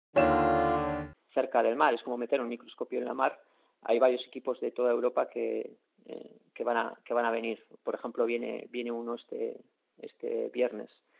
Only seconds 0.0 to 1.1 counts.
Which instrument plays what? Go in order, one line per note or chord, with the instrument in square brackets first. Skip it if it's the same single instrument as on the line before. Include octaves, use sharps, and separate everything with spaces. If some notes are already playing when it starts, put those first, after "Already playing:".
[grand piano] D#2 D#3 E7 [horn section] D3 [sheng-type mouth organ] F4 [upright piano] C#5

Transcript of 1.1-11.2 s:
cerca del mar, es como meter un microscopio en la mar, hay varios equipos de toda Europa que, eh, que van a que van a venir. Por ejemplo, viene viene uno este este viernes.